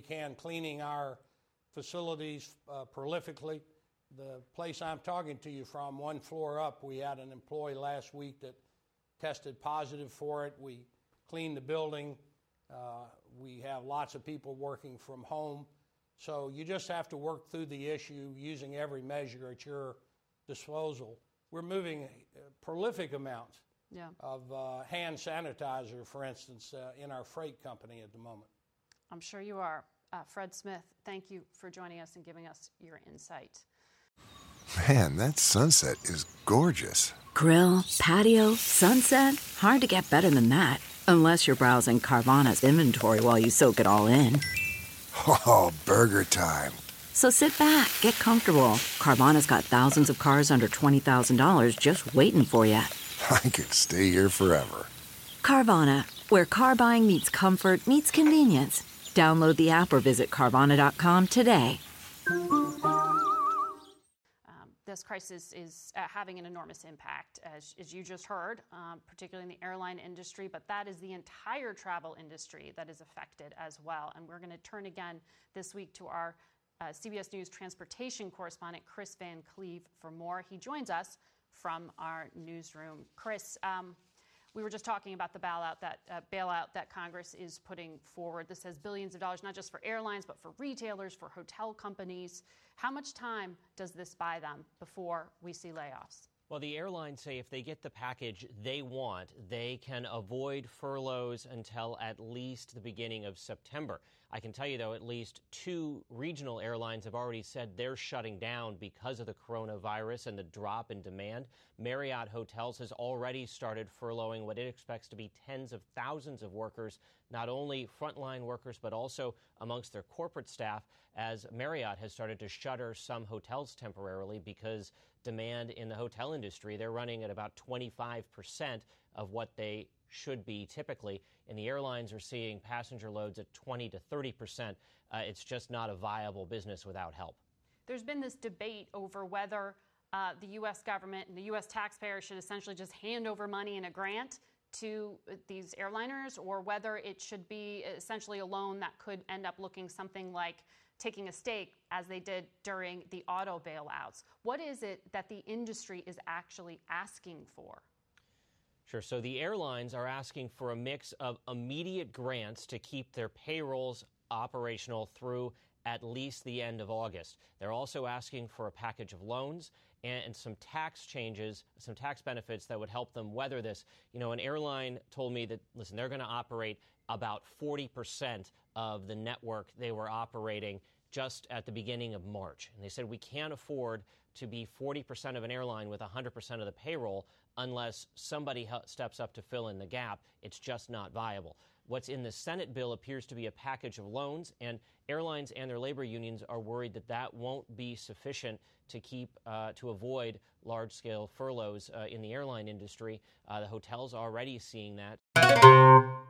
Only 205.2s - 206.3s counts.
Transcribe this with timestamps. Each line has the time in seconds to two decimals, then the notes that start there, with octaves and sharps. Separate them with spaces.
205.36 E3
205.42 F#4
205.49 C#4
205.56 A#3
205.62 C3